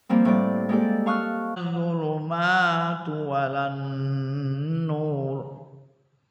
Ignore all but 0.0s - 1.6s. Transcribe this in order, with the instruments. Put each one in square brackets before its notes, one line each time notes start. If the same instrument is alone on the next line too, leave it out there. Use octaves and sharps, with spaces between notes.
[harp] F3 G3 A#3 C4
A2 G3 D5
G#3 A#3 G4 A4 D5
F5 A5 C#6 D#6 F6 F#6